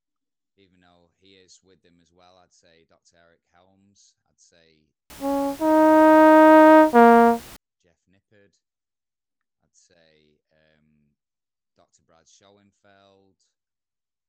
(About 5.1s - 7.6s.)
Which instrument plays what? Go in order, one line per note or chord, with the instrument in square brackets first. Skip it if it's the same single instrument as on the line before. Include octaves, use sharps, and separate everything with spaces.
[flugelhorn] C#4
D#4
A#3